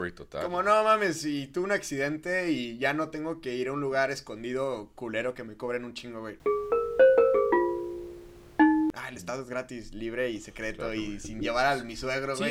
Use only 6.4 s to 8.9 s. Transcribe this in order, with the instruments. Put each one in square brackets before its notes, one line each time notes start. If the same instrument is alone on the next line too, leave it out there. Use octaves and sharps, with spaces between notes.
[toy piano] G#4
A#4
C5
A#4
G#4
F4
D#4